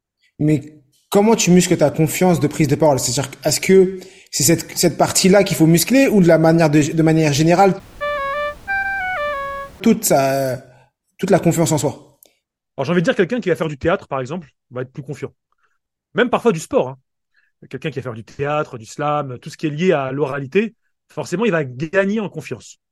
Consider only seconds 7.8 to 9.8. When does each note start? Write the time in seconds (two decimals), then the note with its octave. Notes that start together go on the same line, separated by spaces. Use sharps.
8.01 D5
8.18 C#5
8.34 D5
8.68 G5
8.84 G5
9.00 F#5
9.17 D5
9.34 C#5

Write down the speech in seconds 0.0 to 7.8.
Mais comment tu muscles ta confiance de prise de parole? C'est-à-dire, est-ce que c'est cette, cette partie-là qu'il faut muscler ou de la manière de, de manière générale